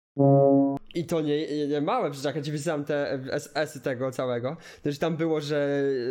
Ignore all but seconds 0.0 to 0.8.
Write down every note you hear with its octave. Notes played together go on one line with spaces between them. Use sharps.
C#3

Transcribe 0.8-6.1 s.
i to nie, nie małe, przecież jak wysyłam te SS-y tego całego, to już tam było, że